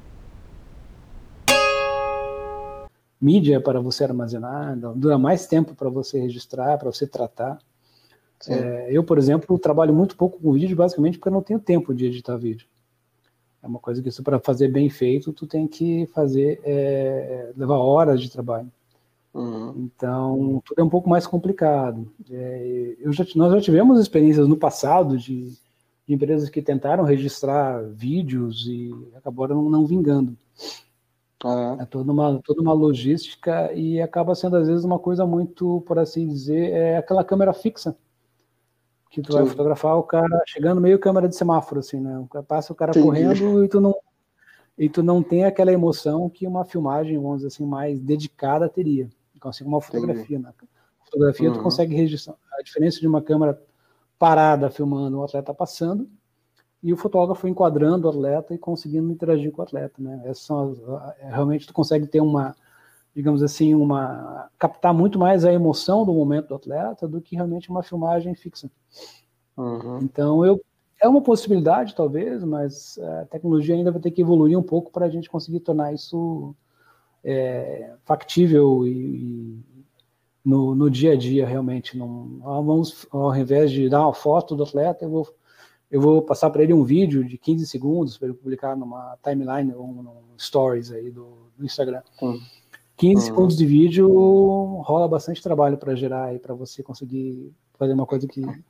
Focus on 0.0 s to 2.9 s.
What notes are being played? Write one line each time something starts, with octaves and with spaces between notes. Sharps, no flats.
G#4 C#5